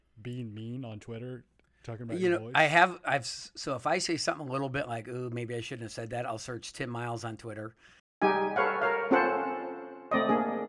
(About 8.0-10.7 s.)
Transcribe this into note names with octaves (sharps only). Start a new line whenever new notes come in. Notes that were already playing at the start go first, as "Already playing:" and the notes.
G3 D#4 G4 G#4 G#5
A4 B4 C#5 F5 F#5
A#4 C#5 F5
C4 C#4 F4 A4 C5 F#5
A3 C4 D5 D#5
A#3 D4 G#4